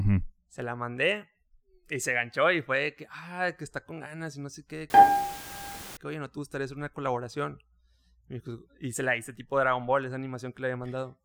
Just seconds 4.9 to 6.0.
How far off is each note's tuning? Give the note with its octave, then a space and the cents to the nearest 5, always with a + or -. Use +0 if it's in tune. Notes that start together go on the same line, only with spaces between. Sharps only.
G5 +35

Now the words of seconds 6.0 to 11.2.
que oye, no te gustaría hacer una colaboración. Y, se la hice tipo Dragon Ball, esa animación que le había mandado.